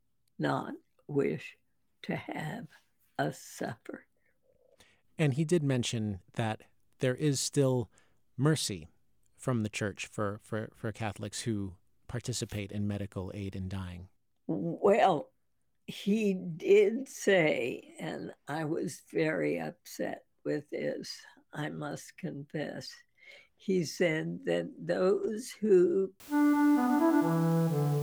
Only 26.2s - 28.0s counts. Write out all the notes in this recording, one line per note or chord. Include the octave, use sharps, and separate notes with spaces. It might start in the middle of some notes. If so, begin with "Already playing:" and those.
D4
D4
B3
D4
E4
D4
E3
D3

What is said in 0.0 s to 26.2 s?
not wish to have us suffer. And he did mention that there is still mercy from the church for, for, for Catholics who participate in medical aid in dying. Well, he did say, and I was very upset with this, I must confess. He said that those who